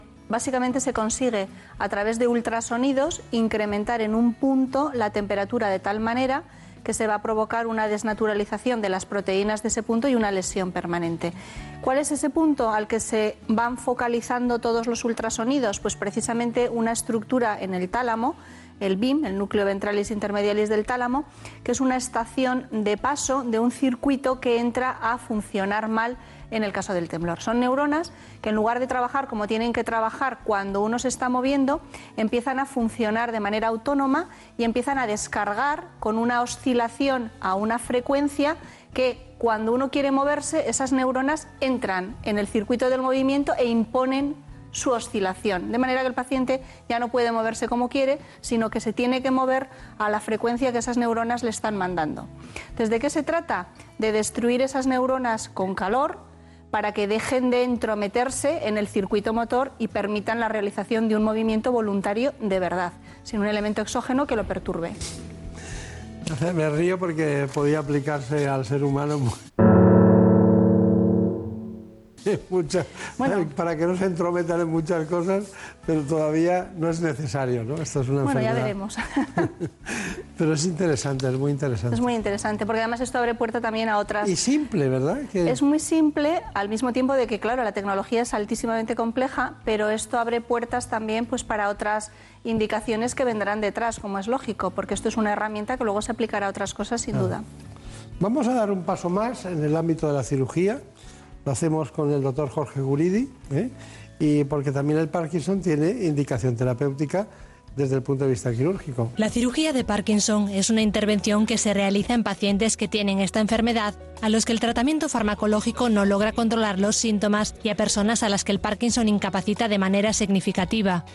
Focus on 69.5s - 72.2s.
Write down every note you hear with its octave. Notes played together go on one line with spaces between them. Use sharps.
F#2 A2